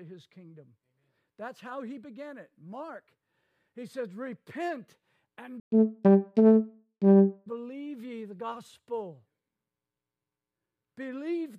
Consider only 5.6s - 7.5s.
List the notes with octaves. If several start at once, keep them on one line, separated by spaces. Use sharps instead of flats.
A3
G3
A3
G3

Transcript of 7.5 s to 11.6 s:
believe ye the gospel. Believe